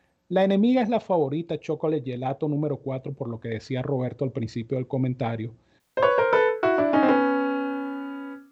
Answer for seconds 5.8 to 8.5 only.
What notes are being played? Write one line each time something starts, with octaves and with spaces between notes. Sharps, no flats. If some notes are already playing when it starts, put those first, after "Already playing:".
C5
B4 C#5
A#4 C5
A4 B4
E4 F#4
D4 E4
C#4 D#4
C4
B3 C#4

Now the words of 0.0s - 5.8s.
La enemiga es la favorita, Chocolate Gelato número 4, por lo que decía Roberto al principio del comentario.